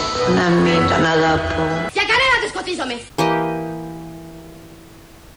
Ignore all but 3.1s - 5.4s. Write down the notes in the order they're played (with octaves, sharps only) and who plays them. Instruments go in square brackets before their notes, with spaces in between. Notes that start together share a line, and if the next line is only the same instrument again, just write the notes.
[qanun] E3 A#3 G4 D#5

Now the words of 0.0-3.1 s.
που να μην τον αγαπώ Για κανένα δεν σκοτίζομαι.